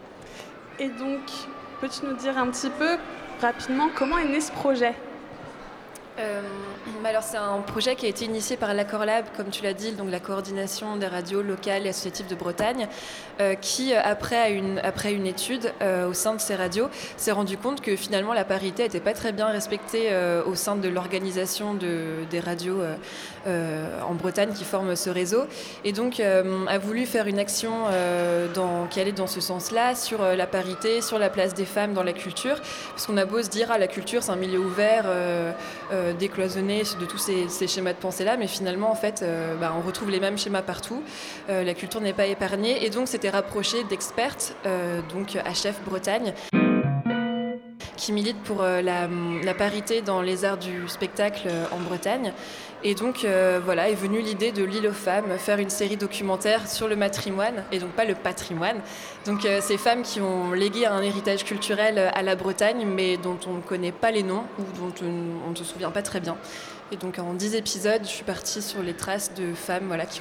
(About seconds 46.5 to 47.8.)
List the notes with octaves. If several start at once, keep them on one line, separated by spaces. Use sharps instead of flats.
F3 G3 A3 B3 D#4
C#3
A#3 B4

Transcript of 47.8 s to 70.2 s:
qui militent pour la, la parité dans les arts du spectacle en Bretagne. Et donc, voilà, est venue l'idée de l'île aux femmes, faire une série documentaire sur le matrimoine, et donc pas le patrimoine. Donc, ces femmes qui ont légué un héritage culturel à la Bretagne, mais dont on ne connaît pas les noms, ou dont on ne se souvient pas très bien. Et donc, en 10 épisodes, je suis partie sur les traces de femmes voilà, qui